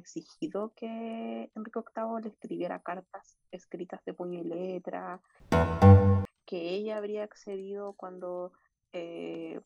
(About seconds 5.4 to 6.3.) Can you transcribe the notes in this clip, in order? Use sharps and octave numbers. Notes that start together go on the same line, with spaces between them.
E2
G2